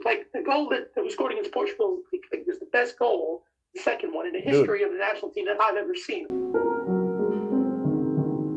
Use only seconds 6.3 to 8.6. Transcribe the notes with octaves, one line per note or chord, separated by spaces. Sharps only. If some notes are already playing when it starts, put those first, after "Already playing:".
Already playing: C4 F#4
A#4
F#3
G#3
C4
D#3
D#3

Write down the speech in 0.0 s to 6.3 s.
Like the goal that, that we scored against Portugal I think, was the best goal, the second one in the history of the national team that I've ever seen.